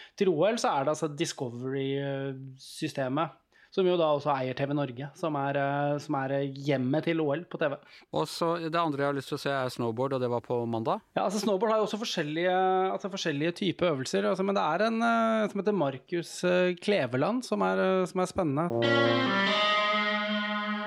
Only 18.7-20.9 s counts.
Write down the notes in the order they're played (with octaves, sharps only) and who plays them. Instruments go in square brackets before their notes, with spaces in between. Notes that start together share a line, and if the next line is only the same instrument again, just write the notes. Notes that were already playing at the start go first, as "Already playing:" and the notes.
Already playing: [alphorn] A#2
[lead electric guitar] C#4
C4
G3
G#3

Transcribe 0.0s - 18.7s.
til OL, så er det altså Discovery-systemet. Som jo da også eier TV Norge, som er, eh, som er hjemmet til OL på TV. Og så Det andre jeg har lyst til å se, er snowboard, og det var på mandag. Ja, altså Snowboard har jo også forskjellige, altså forskjellige typer øvelser, altså, men det er en eh, som heter Markus eh, Kleveland som er, eh, som er spennende.